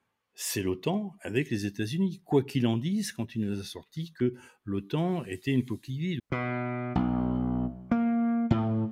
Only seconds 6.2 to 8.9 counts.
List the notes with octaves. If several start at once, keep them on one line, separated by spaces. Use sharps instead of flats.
B2
B1
A#3
A2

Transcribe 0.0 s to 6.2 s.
C'est l'OTAN avec les États-Unis. Quoi qu'il en dise, quand il nous a sorti que l'OTAN était une coquille vide,